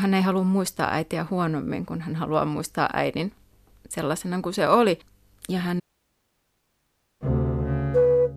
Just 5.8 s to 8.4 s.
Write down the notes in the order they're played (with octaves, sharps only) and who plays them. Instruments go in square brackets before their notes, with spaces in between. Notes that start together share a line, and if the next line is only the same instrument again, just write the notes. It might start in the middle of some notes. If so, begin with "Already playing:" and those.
[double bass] D2 C3
C#3
[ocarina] B4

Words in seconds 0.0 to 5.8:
hän ei halua muistaa äitiä huonommin, kun hän haluaa muistaa äidin sellaisena kuin se oli. Ja hän